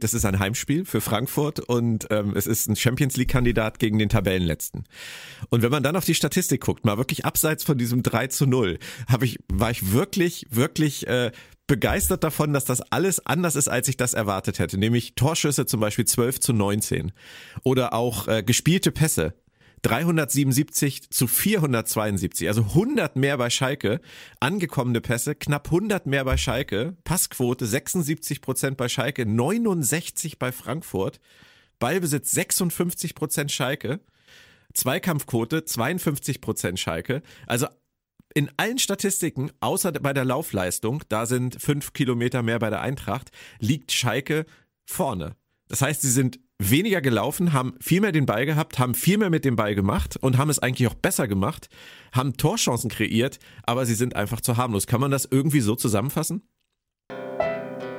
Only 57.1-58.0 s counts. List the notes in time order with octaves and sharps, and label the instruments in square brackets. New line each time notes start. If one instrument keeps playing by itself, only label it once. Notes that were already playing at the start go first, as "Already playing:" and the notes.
Already playing: [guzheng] E2 C3 G3 D4 F4
[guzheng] E2 C3 G3 [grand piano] E5
[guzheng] B2 G3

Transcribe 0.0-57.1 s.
das ist ein Heimspiel für Frankfurt und ähm, es ist ein Champions League Kandidat gegen den Tabellenletzten. Und wenn man dann auf die Statistik guckt, mal wirklich abseits von diesem 3 zu 0, habe ich war ich wirklich wirklich äh, begeistert davon, dass das alles anders ist, als ich das erwartet hätte. Nämlich Torschüsse zum Beispiel 12 zu 19. Oder auch äh, gespielte Pässe. 377 zu 472, also 100 mehr bei Schalke, angekommene Pässe, knapp 100 mehr bei Schalke, Passquote 76 Prozent bei Schalke, 69 bei Frankfurt, Ballbesitz 56 Prozent Schalke, Zweikampfquote 52 Prozent Schalke, also in allen Statistiken, außer bei der Laufleistung, da sind fünf Kilometer mehr bei der Eintracht, liegt Schalke vorne. Das heißt, sie sind weniger gelaufen, haben viel mehr den Ball gehabt, haben viel mehr mit dem Ball gemacht und haben es eigentlich auch besser gemacht, haben Torchancen kreiert, aber sie sind einfach zu harmlos. Kann man das irgendwie so zusammenfassen?